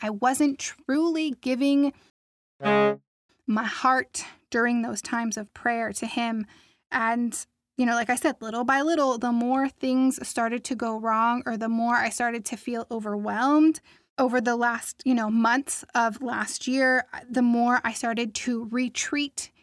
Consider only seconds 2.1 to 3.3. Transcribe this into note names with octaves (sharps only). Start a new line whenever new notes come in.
C#3 G#3